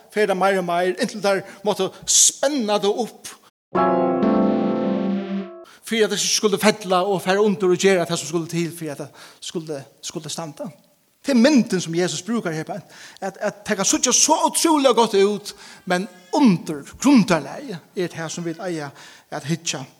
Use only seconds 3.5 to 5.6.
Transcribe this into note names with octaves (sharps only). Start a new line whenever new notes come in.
C3 E3 F#3 C4 F4 C#5 E5 G#5
G3 A3 D4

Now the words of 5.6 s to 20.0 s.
for at det skulle fedla og fære under og gjøre det som skulle til for at det skulle, skulle standa. Det er mynden som Jesus brukar her, at, at det kan suttja så utrolig godt ut, men under grunderleie er det her som vil eie at hitja